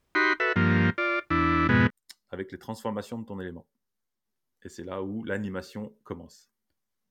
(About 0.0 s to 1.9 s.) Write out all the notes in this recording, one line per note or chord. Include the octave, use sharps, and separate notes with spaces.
D#4 F#4 G4 B5 C6
F#4 A4 B4 E5
G2 F3 A#3
F4 D5
E2 D4 E4
F2 G#2 B2 G#3 B3